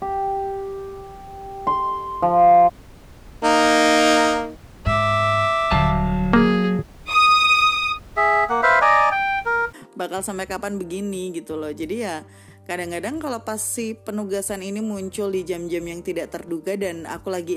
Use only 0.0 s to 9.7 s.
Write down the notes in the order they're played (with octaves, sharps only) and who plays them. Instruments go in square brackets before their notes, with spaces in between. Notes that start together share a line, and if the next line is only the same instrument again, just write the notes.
[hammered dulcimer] G4
C6
F3
[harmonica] A#3 D#4
[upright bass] G#2 [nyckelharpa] E5 D6
[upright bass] D#1 D3 [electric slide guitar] F#3 F5 A5
[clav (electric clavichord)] A#3 [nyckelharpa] G#4
[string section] D#6
[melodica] G#4 E5
A#3 F#5
B4 C5 E5 F5
D5 D#5 G#5 A#5
G5
A#4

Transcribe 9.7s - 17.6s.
bakal sampai kapan begini gitu loh. Jadi ya kadang-kadang kalau pas si penugasan ini muncul di jam-jam yang tidak terduga dan aku lagi